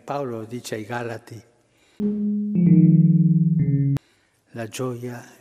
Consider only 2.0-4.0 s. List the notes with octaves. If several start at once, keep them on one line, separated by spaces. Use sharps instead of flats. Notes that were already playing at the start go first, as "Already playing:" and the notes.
Already playing: G#3
F3
D#3
C#3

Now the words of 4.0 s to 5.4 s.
la gioia